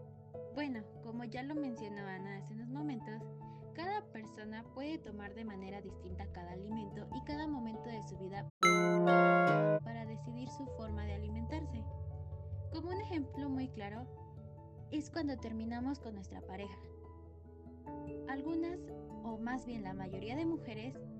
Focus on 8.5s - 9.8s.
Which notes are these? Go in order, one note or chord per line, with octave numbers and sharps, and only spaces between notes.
F3 G#3 F#5 E6 C7
C#5 F5 A#5 C6
D#3 G#3 B4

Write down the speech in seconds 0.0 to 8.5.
Bueno, como ya lo mencionó Ana hace unos momentos, cada persona puede tomar de manera distinta cada alimento y cada momento de su vida